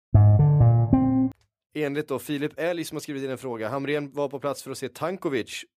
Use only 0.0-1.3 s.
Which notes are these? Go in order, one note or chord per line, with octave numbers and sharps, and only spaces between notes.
G#2
D3
A#2
C4